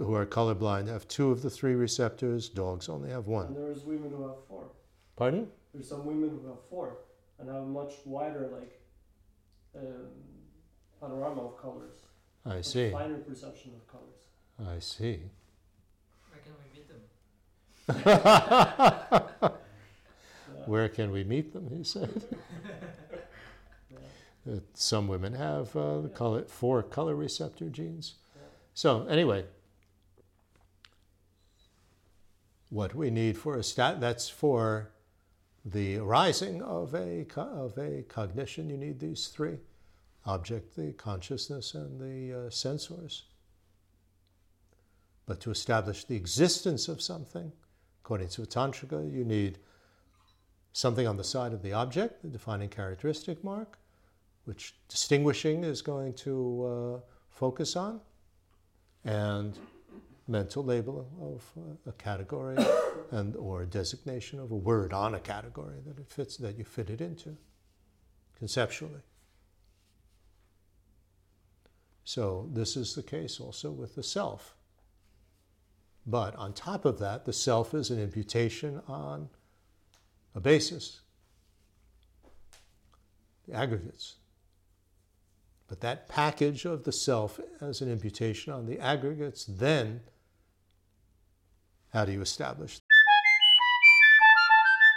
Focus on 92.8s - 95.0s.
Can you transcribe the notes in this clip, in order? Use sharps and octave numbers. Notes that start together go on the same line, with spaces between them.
A6
G#5
C7
F#7
B5
D7
A6
A5
F6
A5
G6
A6